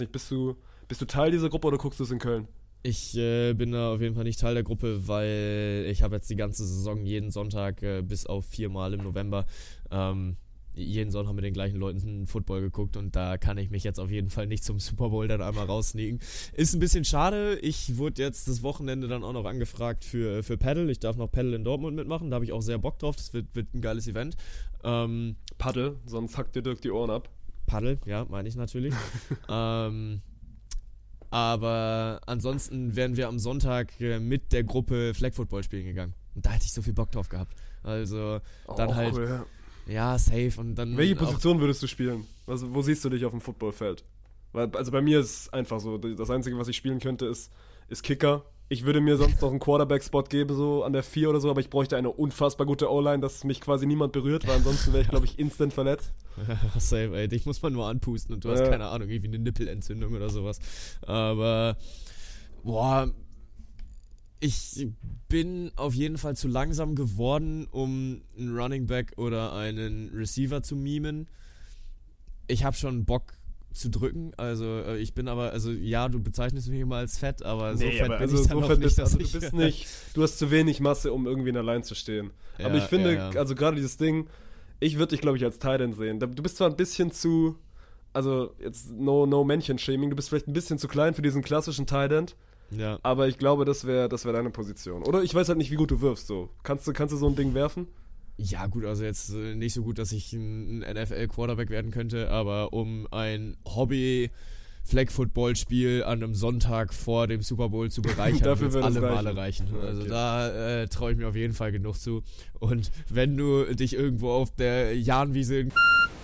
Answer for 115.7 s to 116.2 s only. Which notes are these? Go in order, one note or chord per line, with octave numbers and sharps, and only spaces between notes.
F6